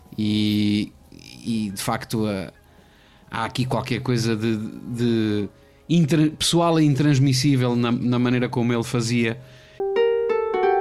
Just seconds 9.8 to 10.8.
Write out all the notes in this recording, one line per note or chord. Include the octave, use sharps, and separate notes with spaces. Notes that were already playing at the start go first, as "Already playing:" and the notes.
Already playing: G4
A#4
A4
F#4
G4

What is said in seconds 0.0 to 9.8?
e, e de facto há aqui qualquer coisa de, de intra- pessoal e intransmissível na, na maneira como ele fazia